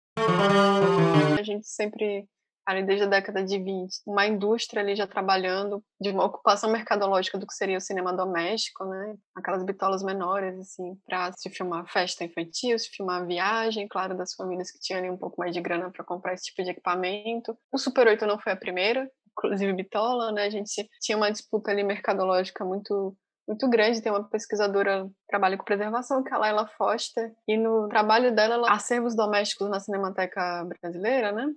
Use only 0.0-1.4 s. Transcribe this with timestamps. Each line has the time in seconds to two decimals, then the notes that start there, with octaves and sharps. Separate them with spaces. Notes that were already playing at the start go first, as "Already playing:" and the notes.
0.17 A3
0.28 F3
0.39 G3
0.49 G3
0.81 F3
0.98 E3
1.14 D3